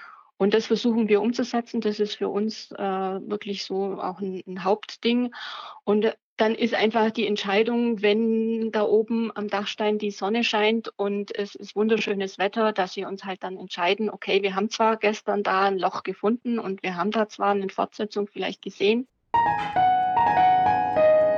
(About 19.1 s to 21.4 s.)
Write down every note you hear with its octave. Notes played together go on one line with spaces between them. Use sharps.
A#5
G#5
F#5
A#5
G#5
F#5
G#5
D#5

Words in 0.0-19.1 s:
Und das versuchen wir umzusetzen. Das ist für uns äh, wirklich so auch ein, ein Hauptding. Und dann ist einfach die Entscheidung, wenn da oben am Dachstein die Sonne scheint und es ist wunderschönes Wetter, dass wir uns halt dann entscheiden, okay, wir haben zwar gestern da ein Loch gefunden und wir haben da zwar eine Fortsetzung vielleicht gesehen